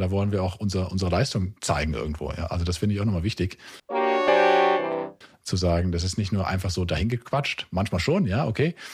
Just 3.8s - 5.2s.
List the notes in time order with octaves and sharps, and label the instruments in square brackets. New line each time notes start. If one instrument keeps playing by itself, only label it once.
[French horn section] A#3 G4 [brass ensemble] D4 F#4 C#5
[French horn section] F#3 G4 [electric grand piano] C5 D5 G#5
[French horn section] G2 C3 E3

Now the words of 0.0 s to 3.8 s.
da wollen wir auch unser, unsere Leistung zeigen irgendwo. Ja. Also das finde ich auch nochmal wichtig